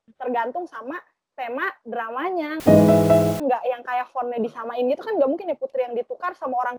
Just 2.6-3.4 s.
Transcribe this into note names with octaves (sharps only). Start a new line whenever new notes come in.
G#2 E3 G#3 D#5
E5
E5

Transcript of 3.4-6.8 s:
Nggak yang kayak fontnya disamain gitu kan nggak mungkin ya putri yang ditukar sama orang